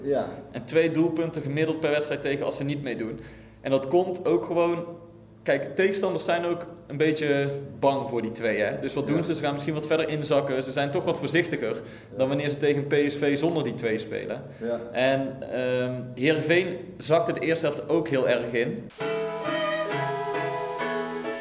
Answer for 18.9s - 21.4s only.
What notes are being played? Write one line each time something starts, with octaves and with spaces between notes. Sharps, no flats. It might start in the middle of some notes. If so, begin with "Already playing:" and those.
E3 G#3 C#4 E4 A4
E3 G#3 C#4 E4 D#5
C#3 E3 A3 E4 G#4 B4
C#3 E3 A3 E4 B4
E3 B3 E4 G#4 A4 C#5
E4 A4 C#5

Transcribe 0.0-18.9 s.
Ja, En twee doelpunten gemiddeld per wedstrijd tegen als ze niet meedoen. En dat komt ook gewoon. Kijk, tegenstanders zijn ook een beetje bang voor die twee. Hè? Dus wat doen Ja. ze? Ze gaan misschien wat verder inzakken. Ze zijn toch wat voorzichtiger dan wanneer ze tegen PSV zonder die twee spelen. ja. En ehm Heerenveen zakte de eerste helft ook heel erg in.